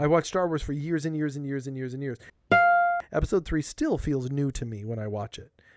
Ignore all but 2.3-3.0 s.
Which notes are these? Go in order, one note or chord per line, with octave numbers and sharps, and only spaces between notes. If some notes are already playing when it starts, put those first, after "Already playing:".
F5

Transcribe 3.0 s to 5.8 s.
Episode three still feels new to me when I watch it.